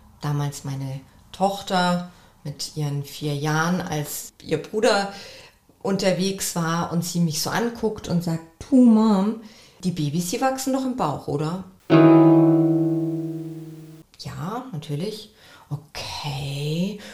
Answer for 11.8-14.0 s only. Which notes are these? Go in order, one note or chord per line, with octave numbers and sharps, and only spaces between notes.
D#3 E3 F#3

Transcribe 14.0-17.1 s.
Ja, natürlich. Okay.